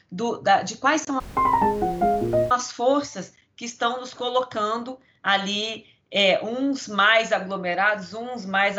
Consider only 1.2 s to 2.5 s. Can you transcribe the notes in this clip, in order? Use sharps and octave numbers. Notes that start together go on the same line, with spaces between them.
C6
B5
A#5
G#3 A5
F3 F#5
G#3 F5
A#2
D#5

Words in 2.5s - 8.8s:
as forças que estão nos colocando ali, é, uns mais aglomerados, uns mais